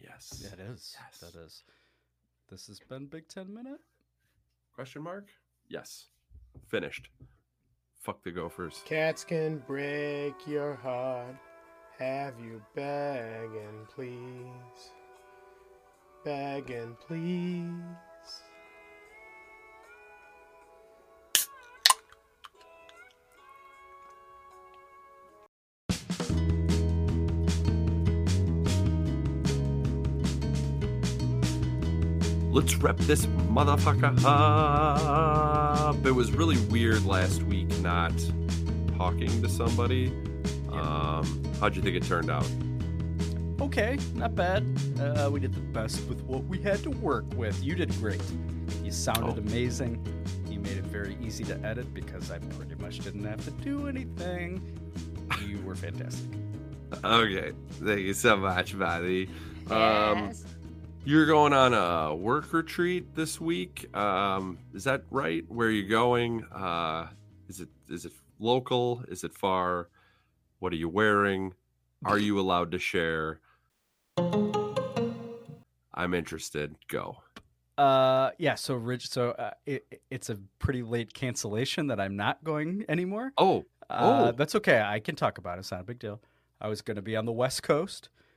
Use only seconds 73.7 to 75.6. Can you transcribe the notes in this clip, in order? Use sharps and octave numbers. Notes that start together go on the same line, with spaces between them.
F3
G#3
G#4
C5
A#3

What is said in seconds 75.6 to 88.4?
I'm interested. Go. Uh, yeah. So, Rich. So, uh, it, it's a pretty late cancellation that I'm not going anymore. Oh, Uh, oh. that's okay. I can talk about it. It's not a big deal. I was going to be on the West Coast,